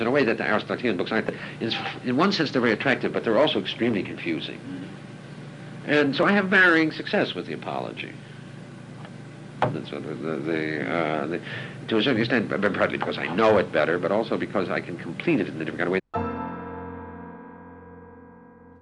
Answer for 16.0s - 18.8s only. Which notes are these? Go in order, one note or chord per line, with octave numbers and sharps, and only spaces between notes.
F1 F2 A#3 A5 E6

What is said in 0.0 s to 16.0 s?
In a way that the Aristotelian books aren't. In, in one sense, they're very attractive, but they're also extremely confusing. And so I have varying success with the apology. The, the, the, uh, the, to a certain extent, partly because I know it better, but also because I can complete it in a different kind of way.